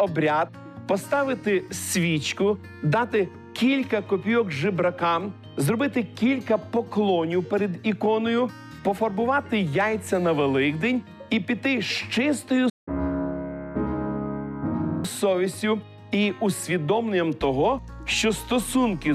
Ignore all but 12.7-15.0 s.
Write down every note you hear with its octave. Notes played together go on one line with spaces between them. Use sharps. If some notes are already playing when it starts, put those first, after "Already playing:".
C#2 C#3 F3
C#2 C#3 G#3 D#4
G#1 F#2 F3 A#3 D#4